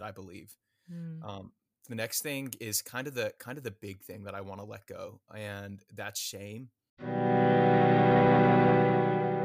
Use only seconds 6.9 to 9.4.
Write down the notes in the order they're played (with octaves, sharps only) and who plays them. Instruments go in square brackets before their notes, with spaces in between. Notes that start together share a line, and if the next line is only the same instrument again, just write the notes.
[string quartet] B2 D#3 F#3 G3 B3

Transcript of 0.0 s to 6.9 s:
i believe mm. um, the next thing is kind of the kind of the big thing that i want to let go and that's shame